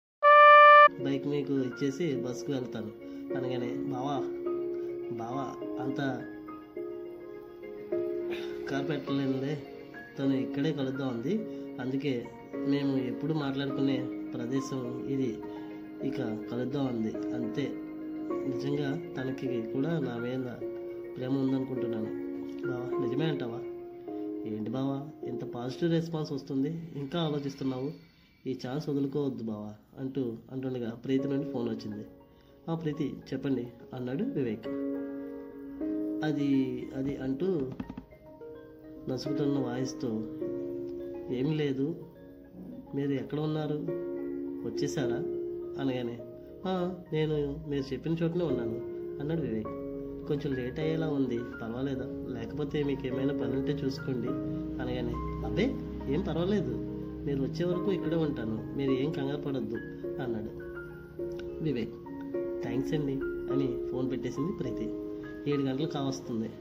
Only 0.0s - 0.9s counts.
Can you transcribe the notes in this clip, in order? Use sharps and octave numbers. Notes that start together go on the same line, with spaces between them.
D5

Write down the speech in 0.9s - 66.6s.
బైక్ మీకు ఇచ్చేసి బస్సుకు వెళ్తాను. అనగానే బావా బావా అంత కార్ పెట్టలేనులే తను ఇక్కడే కలుద్దాం ఉంది అందుకే మేము ఎప్పుడు మాట్లాడుకునే ప్రదేశం ఇది. ఇక కలుద్దాం అంది. అంతే. నిజంగా తనకి కూడా నా మీద ప్రేమ ఉందనుకుంటున్నాను. బావా నిజమే అంటావా? ఏంటి బావా ఇంత పాజిటివ్ రెస్పాన్స్ వస్తుంది. ఇంకా ఆలోచిస్తున్నావు? ఈ ఛాన్స్ వదులుకోవద్దు బావా అంటూ అంటుండగా ప్రీతి నుండి ఫోన్ వచ్చింది. ఆ ప్రీతి చెప్పండి అన్నాడు వివేక్. అది అది అంటూ నసుకుతున్న వాయిస్తో ఏమీ లేదు. మీరు ఎక్కడ ఉన్నారు? వచ్చేసారా? అనగానే నేను మీరు చెప్పిన చోటనే ఉన్నాను అన్నాడు వివేక్. కొంచెం లేట్ అయ్యేలా ఉంది. పర్వాలేదా? లేకపోతే మీకు ఏమైనా పని ఉంటే చూసుకోండి అనగానే అబ్బే ఏం పర్వాలేదు. మీరు వచ్చే వరకు ఇక్కడే ఉంటాను. మీరు ఏం కంగారు పడద్దు అన్నాడు వివేక్. థ్యాంక్స్ అండి అని ఫోన్ పెట్టేసింది ప్రీతి. ఏడు గంటలు కావస్తుంది.